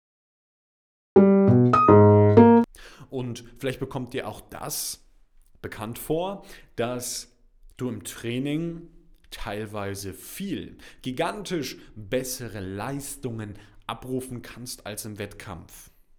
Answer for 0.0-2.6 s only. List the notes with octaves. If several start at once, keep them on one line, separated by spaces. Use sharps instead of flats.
G3
B2
D#6
G#2
A#3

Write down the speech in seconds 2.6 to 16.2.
Und vielleicht bekommt dir auch das bekannt vor, dass du im Training teilweise viel, gigantisch bessere Leistungen abrufen kannst als im Wettkampf.